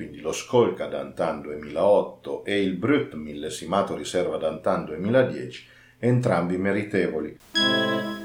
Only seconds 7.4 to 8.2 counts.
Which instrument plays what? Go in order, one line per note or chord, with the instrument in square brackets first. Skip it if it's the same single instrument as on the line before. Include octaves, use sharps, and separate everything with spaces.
[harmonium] A2 C3 C4 [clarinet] G#3 [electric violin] E4 [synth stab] G#6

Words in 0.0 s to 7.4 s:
quindi lo Skolka Dantan 2008 e il Brut millesimato riserva Dantan 2010, entrambi meritevoli